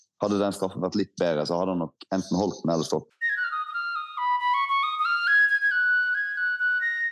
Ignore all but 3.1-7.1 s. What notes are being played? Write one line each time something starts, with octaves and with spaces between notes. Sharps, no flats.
A#6
G#6
F#6
F6
D#6
D#6
F6
D#6
B5
B5
C#6
C#6
D#6
D#6
F6
G#6
G#6
G#6
F#6
G#6
F#6
F#6
A#6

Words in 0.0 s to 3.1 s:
Hadde den straffen vært litt bedre, så hadde han nok enten holdt den eller stått